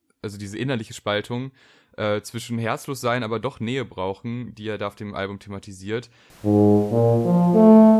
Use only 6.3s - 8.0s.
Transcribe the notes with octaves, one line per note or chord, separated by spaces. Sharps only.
G#2
A#2
F3
A3